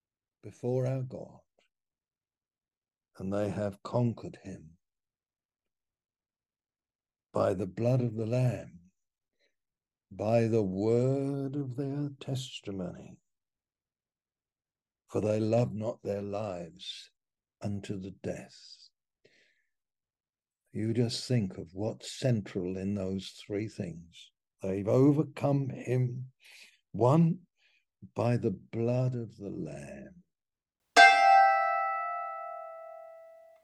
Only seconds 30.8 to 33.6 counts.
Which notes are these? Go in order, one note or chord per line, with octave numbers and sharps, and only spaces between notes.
E5 F5 G5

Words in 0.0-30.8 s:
before our God, and they have conquered him by the blood of the Lamb, by the word of their testimony, for they love not their lives unto the death. You just think of what's central in those three things. They've overcome him, one, by the blood of the Lamb.